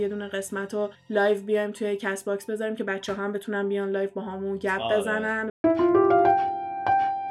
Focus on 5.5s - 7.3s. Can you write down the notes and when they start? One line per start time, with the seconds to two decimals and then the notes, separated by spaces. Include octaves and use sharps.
5.64 E4
5.79 F4
5.95 G4
6.10 F5
6.25 G5
6.87 G5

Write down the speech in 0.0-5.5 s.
یه دونه قسمت رو live بیایم توی کست باکس بذاریم که بچه ها هم بتونن بیان live با همون گپ آره. بزنن